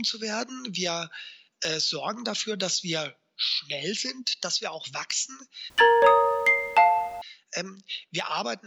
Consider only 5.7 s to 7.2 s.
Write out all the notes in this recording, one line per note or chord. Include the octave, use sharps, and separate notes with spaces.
A#4 A#5 G#6 A6 F#7
C#5 A#5 D#6
C7
F5 A5